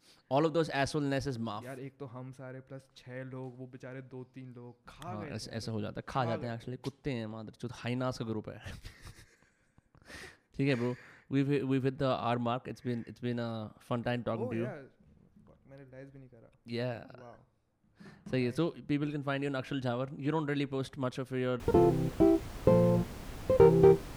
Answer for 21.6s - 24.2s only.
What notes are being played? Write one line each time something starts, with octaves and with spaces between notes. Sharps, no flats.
A#4
C3 E3 F4 A4
E4 G4
A#2 F3 A4 C5
C5
C3 E3 G4 A#4
G4 A#4